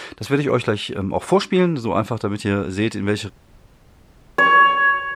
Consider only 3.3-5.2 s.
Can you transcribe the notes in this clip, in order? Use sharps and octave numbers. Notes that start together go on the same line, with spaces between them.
C#5